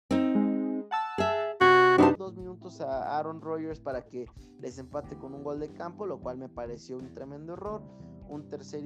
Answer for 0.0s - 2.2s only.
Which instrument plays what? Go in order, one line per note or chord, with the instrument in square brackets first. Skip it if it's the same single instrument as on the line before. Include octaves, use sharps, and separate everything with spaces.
[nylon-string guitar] C4 D#4
[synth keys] G#3
F#5 A5 E6
[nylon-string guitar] G#4 E5
[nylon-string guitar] C3 [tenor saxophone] F#4 [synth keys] G#6
[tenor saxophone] C3 [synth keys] D4 D#4 B4 [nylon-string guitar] F#4 C5 A5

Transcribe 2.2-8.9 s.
dos minutos a Aaron Rodgers para que les empate con un gol de campo, lo cual me pareció un tremendo error. Un tercer